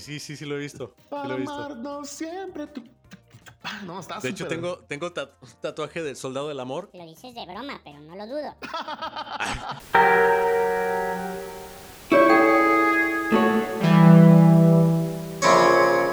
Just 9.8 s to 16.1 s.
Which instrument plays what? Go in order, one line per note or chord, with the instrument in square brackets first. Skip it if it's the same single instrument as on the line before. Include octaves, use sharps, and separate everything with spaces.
[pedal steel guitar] F#3 G4 A#4
[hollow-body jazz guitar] E4 [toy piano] G4 C#5 D5 [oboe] C#6
[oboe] G#4 [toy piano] A4 G5
[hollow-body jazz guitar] A3 F#4 C#5
[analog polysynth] E3 G3
[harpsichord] A#1 C#3 C4 C#4 C#5